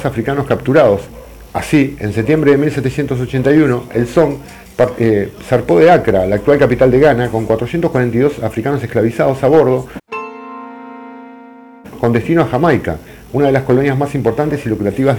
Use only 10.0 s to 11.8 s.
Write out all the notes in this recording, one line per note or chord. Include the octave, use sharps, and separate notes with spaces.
A#3 C4 A4 C6 E7